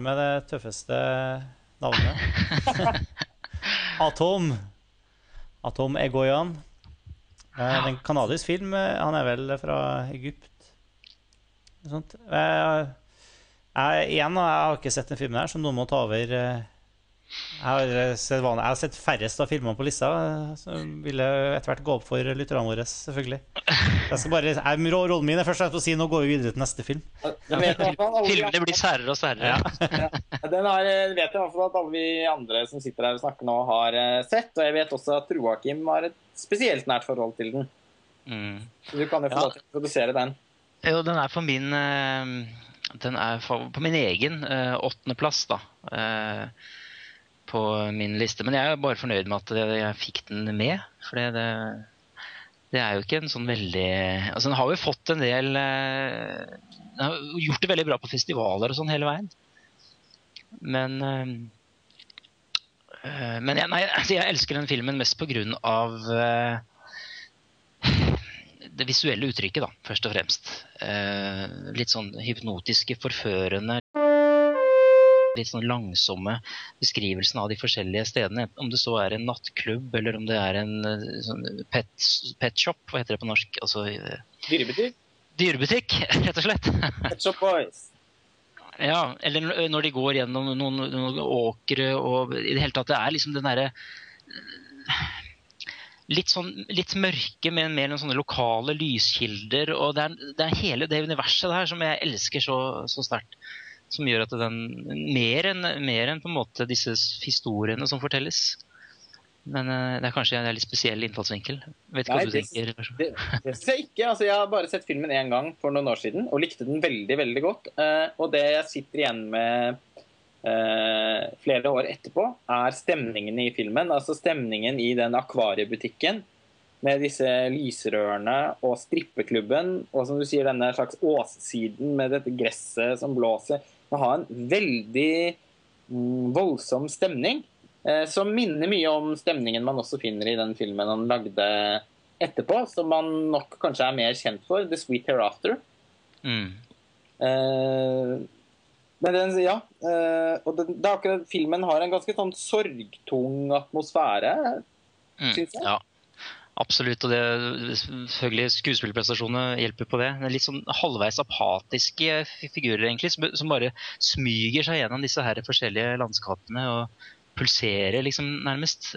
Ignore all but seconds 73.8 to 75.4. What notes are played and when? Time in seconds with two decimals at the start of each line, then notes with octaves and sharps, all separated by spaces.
73.96 D4
74.56 C5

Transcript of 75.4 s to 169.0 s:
litt sånn langsomme beskrivelsen av de forskjellige stedene. Om det så er en nattklubb, eller om det er en eh, sånn pet, pet shop, hva heter det på norsk? Altså eh, Dyrebutikk. dyrebutikk, rett og slett. Pet Shop Boys. Ja, eller når de går gjennom noen, noen åkre og i det hele tatt, det er liksom den derre Litt sånn litt mørke, men mer noen sånne lokale lyskilder. Og det er, det er hele det universet der som jeg elsker så, så sterkt. Som gjør at den Mer enn mer enn på en måte disse historiene som fortelles. Men eh, det er kanskje en litt spesiell innfallsvinkel. Vet ikke Nei, hva du det- tenker. Det, det jeg ikke. Altså, jeg har bare sett filmen én gang for noen år siden og likte den veldig veldig godt. Eh, og det jeg sitter igjen med flere år etterpå, er stemningen i filmen. Altså stemningen i den akvariebutikken med disse lysrørene og strippeklubben. Og som du sier, denne slags åssiden med dette gresset som blåser. Man har en veldig mm, voldsom stemning. Eh, som minner mye om stemningen man også finner i den filmen han lagde etterpå, som man nok kanskje er mer kjent for, The Sweet Hereafter. Mm. Eh, men den, ja, eh, og den, det er akkurat Filmen har en ganske sånn sorgtung atmosfære. Mm, Syns jeg. ja, absolutt. Og det, selvfølgelig skuespillerprestasjonene hjelper på det. Det er litt sånn halvveis apatiske figurer, egentlig, som, som bare smyger seg gjennom disse her forskjellige landskapene og pulserer, liksom, nærmest.